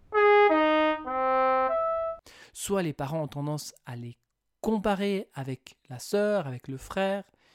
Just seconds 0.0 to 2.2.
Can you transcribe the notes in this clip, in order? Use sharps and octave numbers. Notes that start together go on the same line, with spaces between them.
G#4
D#4
C4
E5